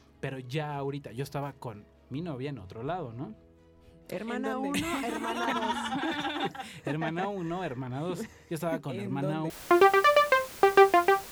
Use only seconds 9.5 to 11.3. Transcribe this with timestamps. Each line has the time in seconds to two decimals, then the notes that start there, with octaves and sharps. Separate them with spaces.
9.71 F4
9.81 G4
9.94 G4
10.04 D5
10.16 D5
10.32 C5
10.63 G4
10.77 G4
10.94 F4
11.08 G4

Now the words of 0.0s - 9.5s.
Pero ya ahorita, yo estaba con mi novia en otro lado, ¿no? Hermana ¿En dónde? 1, hermana Hermana 1, hermana 2. Yo estaba con ¿En hermana dónde?